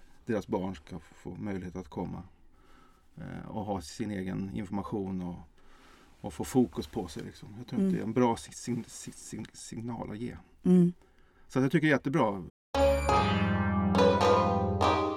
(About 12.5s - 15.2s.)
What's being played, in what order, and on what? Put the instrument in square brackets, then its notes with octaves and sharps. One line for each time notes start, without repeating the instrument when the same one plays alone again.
[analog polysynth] D2 D7 [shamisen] C#4
[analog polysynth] F2 G#2 G3 [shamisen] G#4
[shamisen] C#4 B4
F3 G#4 B4
D#3 G#3 G4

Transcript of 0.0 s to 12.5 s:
deras barn ska få möjlighet att komma eh, och ha sin egen information och, och få fokus på sig. Liksom. Jag tror mm. att det är en bra sig, sig, signal att ge. Mm. Så jag tycker det är jättebra.